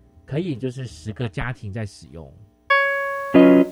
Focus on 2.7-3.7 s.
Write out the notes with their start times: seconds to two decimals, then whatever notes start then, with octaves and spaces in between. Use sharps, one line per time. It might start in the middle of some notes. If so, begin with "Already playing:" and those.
Already playing: C#5
3.34 F#3 C#4 F4 B4 D#5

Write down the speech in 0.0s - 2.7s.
可以就是十个家庭在使用。